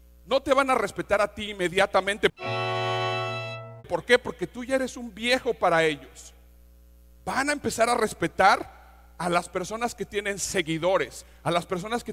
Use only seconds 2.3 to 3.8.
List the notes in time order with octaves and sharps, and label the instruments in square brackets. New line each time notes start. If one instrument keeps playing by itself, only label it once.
[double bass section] A#2 [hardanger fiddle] C#4 A#4 [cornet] F#4 [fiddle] E5 E6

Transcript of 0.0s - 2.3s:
no te van a respetar a ti inmediatamente.